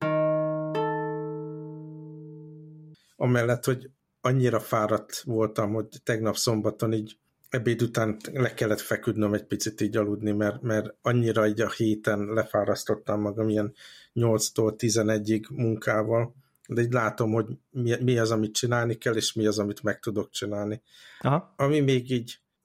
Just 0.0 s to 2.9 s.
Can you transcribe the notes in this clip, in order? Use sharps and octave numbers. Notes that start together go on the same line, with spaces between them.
D#3
A4